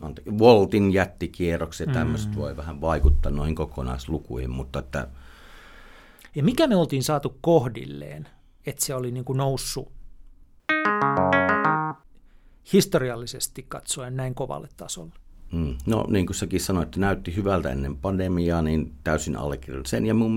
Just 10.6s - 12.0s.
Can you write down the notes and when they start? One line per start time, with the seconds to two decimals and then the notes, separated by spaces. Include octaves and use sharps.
10.69 D#4
10.85 G#3
11.02 C#3
11.17 F#2
11.33 C#4
11.49 G#3
11.65 D#3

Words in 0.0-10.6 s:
Voltin jättikierrokset ja tämmöiset mm. voi vähän vaikuttaa noihin kokonaislukuihin, mutta että... Ja mikä me oltiin saatu kohdilleen, että se oli niin kuin noussut